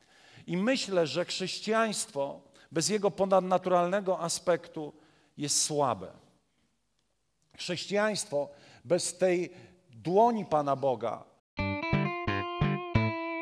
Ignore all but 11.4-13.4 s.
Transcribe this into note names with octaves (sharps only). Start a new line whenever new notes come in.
G2 D4
E4
D3 G3
F4
G2 F4
D3 G3
A2 E4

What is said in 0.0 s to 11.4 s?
I myślę, że chrześcijaństwo bez jego ponadnaturalnego aspektu jest słabe. Chrześcijaństwo bez tej dłoni Pana Boga